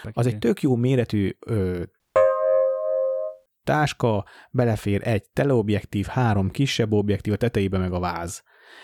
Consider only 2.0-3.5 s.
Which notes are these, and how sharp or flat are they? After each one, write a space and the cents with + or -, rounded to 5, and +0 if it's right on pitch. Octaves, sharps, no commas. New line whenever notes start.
C5 +20 D#5 +0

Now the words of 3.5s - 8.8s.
táska, belefér egy teleobjektív, három kisebb objektív, a tetejébe meg a váz.